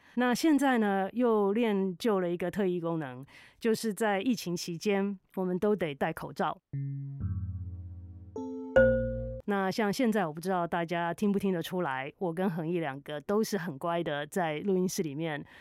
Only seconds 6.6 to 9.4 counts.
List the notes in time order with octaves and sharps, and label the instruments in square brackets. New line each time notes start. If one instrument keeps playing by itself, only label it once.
[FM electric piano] C#3
F2 G#2
C4 A4
[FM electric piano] A1 A#2 A#3 [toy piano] C5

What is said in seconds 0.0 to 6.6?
那现在呢，又练就了一个特异功能，就是在疫情期间，我们都得戴口罩。